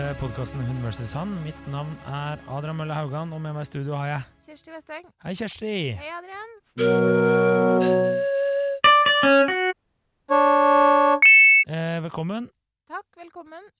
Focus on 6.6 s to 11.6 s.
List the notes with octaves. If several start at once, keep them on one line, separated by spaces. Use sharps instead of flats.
B2 F#3 A#4
C#5
D5
D5
C#4
F#4
D4 C#5
C#7 E7